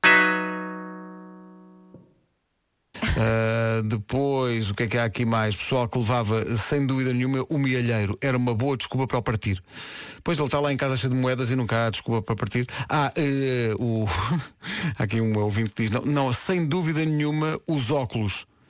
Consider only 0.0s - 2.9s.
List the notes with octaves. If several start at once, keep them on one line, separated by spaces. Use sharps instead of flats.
F#3 D#4 B4 E5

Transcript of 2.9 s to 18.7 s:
Ah, depois, o que é que há aqui mais? Pessoal que levava, sem dúvida nenhuma, o mielheiro. Era uma boa desculpa para o partir. Depois ele está lá em casa cheio de moedas e nunca há desculpa para partir. Ah, eh, o... há aqui um ouvinte que diz, não, não, sem dúvida nenhuma, os óculos.